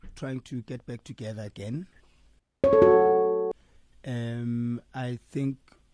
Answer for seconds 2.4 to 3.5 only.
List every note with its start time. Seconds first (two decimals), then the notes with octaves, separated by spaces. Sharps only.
2.64 C#5
2.73 A4
2.82 F#4